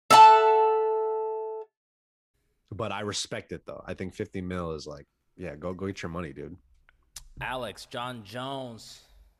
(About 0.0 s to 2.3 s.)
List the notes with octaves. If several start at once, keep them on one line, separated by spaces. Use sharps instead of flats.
A4 E5 F#5 A5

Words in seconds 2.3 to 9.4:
But I respect it though. I think 50 mil is like, yeah, go go get your money, dude. Alex, Jon Jones,